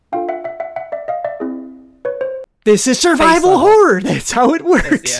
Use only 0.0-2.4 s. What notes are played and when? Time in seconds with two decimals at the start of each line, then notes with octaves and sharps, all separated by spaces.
0.12 D4 F4 A4 F5 G5
0.29 E5 F#5
0.44 E5 F#5
0.60 E5 F#5
0.76 E5 F#5
0.92 D5 E5
1.08 D#5 F5
1.24 D5 E5
1.40 C4 E4 G#4
2.05 B4 C#5
2.21 C5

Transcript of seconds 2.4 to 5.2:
This is survival horror. That's how it works.